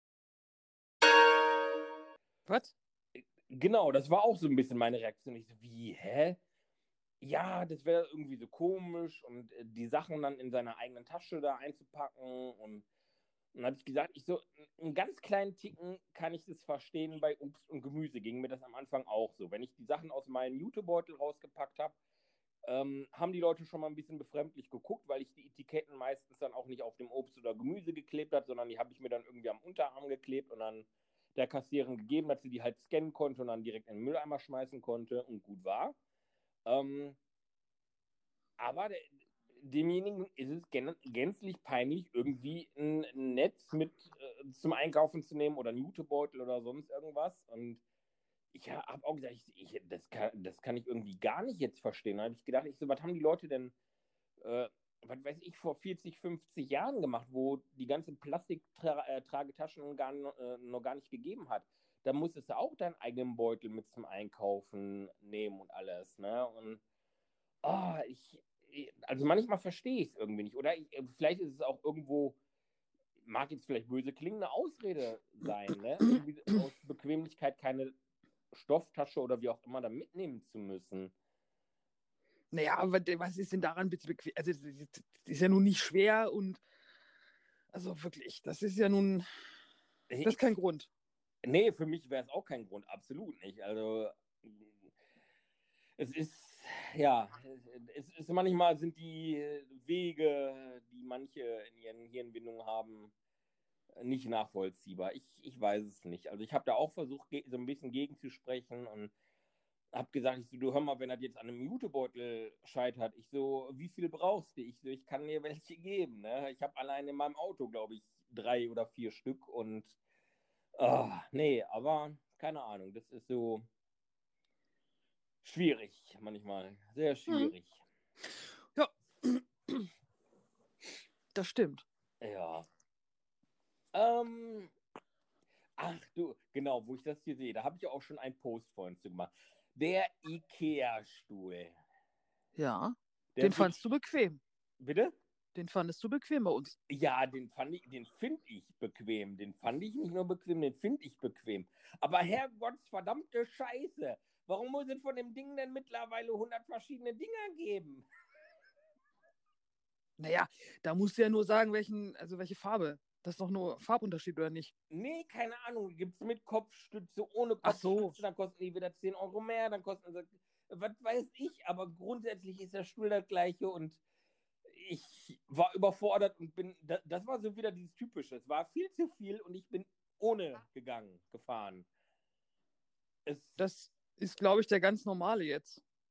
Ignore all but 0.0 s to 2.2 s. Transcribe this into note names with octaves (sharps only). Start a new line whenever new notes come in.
D#4 A#4 C#5 F#6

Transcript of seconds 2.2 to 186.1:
Was? Genau, das war auch so ein bisschen meine Reaktion. Ich so, wie, hä? Ja, das wäre irgendwie so komisch und äh, die Sachen dann in seiner eigenen Tasche da einzupacken und dann habe ich gesagt, ich so, einen ganz kleinen Ticken kann ich das verstehen bei Obst und Gemüse. Ging mir das am Anfang auch so. Wenn ich die Sachen aus meinem Jutebeutel rausgepackt habe, ähm, haben die Leute schon mal ein bisschen befremdlich geguckt, weil ich die Etiketten meistens dann auch nicht auf dem Obst oder Gemüse geklebt habe, sondern die habe ich mir dann irgendwie am Unterarm geklebt und dann der Kassiererin gegeben, dass sie die halt scannen konnte und dann direkt in den Mülleimer schmeißen konnte und gut war. Ähm, aber der, demjenigen ist es gänzlich peinlich, irgendwie ein Netz mit äh, zum Einkaufen zu nehmen oder einen Jutebeutel oder sonst irgendwas. Und ich habe auch gesagt, ich, ich, das, kann, das kann ich irgendwie gar nicht jetzt verstehen. Da habe ich gedacht, ich so, was haben die Leute denn, äh, was weiß ich, vor 40, 50 Jahren gemacht, wo die ganzen Plastiktragetaschen gar, äh, noch gar nicht gegeben hat. Da musstest du auch deinen eigenen Beutel mit zum Einkaufen nehmen und alles. Ne? Und oh, ich, also manchmal verstehe ich es irgendwie nicht. Oder ich, vielleicht ist es auch irgendwo mag jetzt vielleicht böse klingen, eine Ausrede sein, ne? aus Bequemlichkeit keine Stofftasche oder wie auch immer da mitnehmen zu müssen. Naja, aber was ist denn daran bitte bequem? Also, das ist ja nun nicht schwer und also wirklich, das ist ja nun, das ist kein Grund. Nee, für mich wäre es auch kein Grund, absolut nicht. Also, es ist, ja, es ist manchmal sind die Wege, die manche in ihren Hirnwindungen haben, nicht nachvollziehbar. Ich, ich weiß es nicht. Also ich habe da auch versucht, so ein bisschen gegenzusprechen und habe gesagt, ich so, du hör mal, wenn das jetzt an einem Jutebeutel scheitert, ich so, wie viel brauchst du? Ich so, ich kann dir welche geben. Ne? Ich habe allein in meinem Auto, glaube ich, drei oder vier Stück und oh, nee, aber keine Ahnung, das ist so schwierig manchmal, sehr hm. schwierig. Ja, das stimmt. Ja. Ähm, ach du, genau, wo ich das hier sehe, da habe ich auch schon einen Post vorhin zu gemacht. Der IKEA-Stuhl. Ja, Der den fandst du bequem. Bitte? Den fandest du bequem bei uns. Ja, den fand ich, den finde ich bequem. Den fand ich nicht nur bequem, den finde ich bequem. Aber Herrgotts verdammte Scheiße. Warum muss es von dem Ding denn mittlerweile 100 verschiedene Dinger geben? Naja, da musst du ja nur sagen, welchen, also welche Farbe. Das ist doch nur Farbunterschied, oder nicht? Nee, keine Ahnung. Gibt es mit Kopfstütze, ohne Kopfstütze, so. dann kosten die wieder 10 Euro mehr, dann kosten sie, was weiß ich, aber grundsätzlich ist der Stuhl das gleiche und ich war überfordert und bin, das, das war so wieder dieses Typische. Es war viel zu viel und ich bin ohne gegangen, gefahren. Es, das ist, glaube ich, der ganz normale jetzt